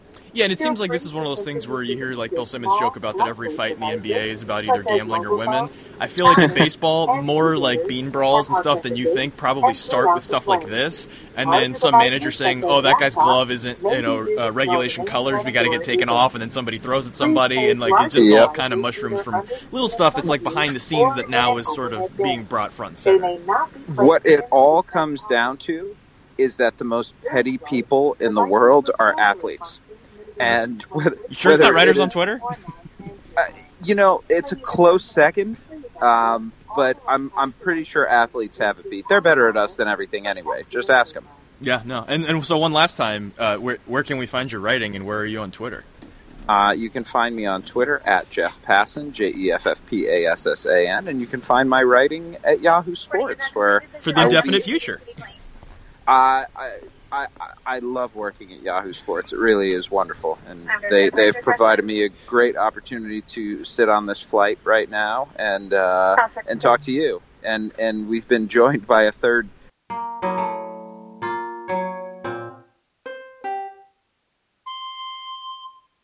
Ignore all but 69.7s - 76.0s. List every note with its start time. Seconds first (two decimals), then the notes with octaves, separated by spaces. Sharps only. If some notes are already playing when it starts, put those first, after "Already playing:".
69.90 A#3
70.22 F#3 A#3 E4 D#5
70.38 A3
71.22 A#3 F4
71.68 F#3 C#5
72.24 A#2 C4
73.06 C5
73.44 G4
74.66 C6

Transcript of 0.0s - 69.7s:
Yeah, and it seems like this is one of those things where you hear like Bill Simmons joke about that every fight in the NBA is about either gambling or women. I feel like in baseball, more like bean brawls and stuff than you think probably start with stuff like this, and then some manager saying, "Oh, that guy's glove isn't you know uh, regulation colors. We got to get taken off," and then somebody throws at somebody, and like it just Yeah. all kind of mushrooms from little stuff that's like behind the scenes that now is sort of being brought front center. What it all comes down to is that the most petty people in the world are athletes. And whether, You sure it's not writers it on is- Twitter? You know, it's a close second, um, but I'm I'm pretty sure athletes have it beat. They're better at us than everything anyway. Just ask them. Yeah, no. And, and so one last time, uh, where where can we find your writing, and where are you on Twitter? Uh, you can find me on Twitter at Jeff Passan, J E F F P A S S A N, and you can find my writing at Yahoo Sports, where For the indefinite be- future. I, I, I, I love working at Yahoo Sports. It really is wonderful, and they they've provided me a great opportunity to sit on this flight right now and uh, and talk to you. And and we've been joined by a third.